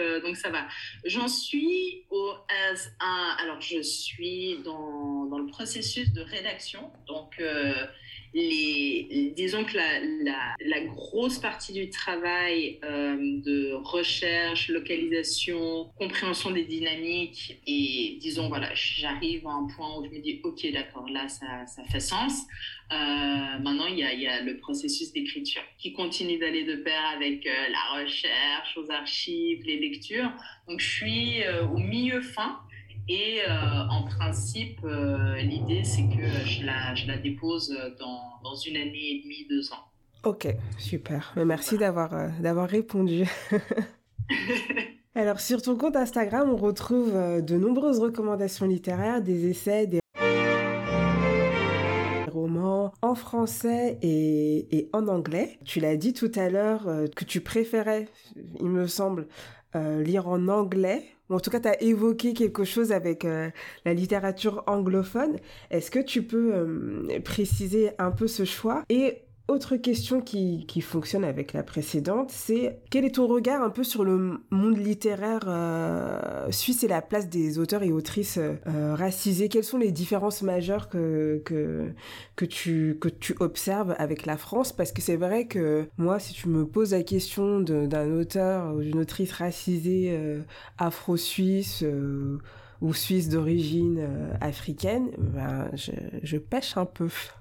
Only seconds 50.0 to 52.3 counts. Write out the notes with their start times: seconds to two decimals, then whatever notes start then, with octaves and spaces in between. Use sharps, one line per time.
50.17 A#2 G3 D4 A#4 D5
50.84 D2 C3 F3 A#3 A#4 D5
51.18 A4 C5
51.51 G2 D3 A3 C4 E4 G4 A#4
51.85 F4 A4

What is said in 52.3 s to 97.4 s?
romans en français et, en anglais. Tu l'as dit tout à l'heure euh, que tu préférais, il me semble, euh, lire en anglais. en tout cas, tu as évoqué quelque chose avec la littérature anglophone. Est-ce que tu peux préciser un peu ce choix? Et autre question qui, qui fonctionne avec la précédente, c'est quel est ton regard un peu sur le monde littéraire euh, suisse et la place des auteurs et autrices euh, racisés? Quelles sont les différences majeures que, que, que, tu, que tu observes avec la France? Parce que c'est vrai que moi, si tu me poses la question d'un auteur ou d'une autrice racisée euh, afro-suisse ou suisse d'origine africaine, ben, je, je pêche un peu.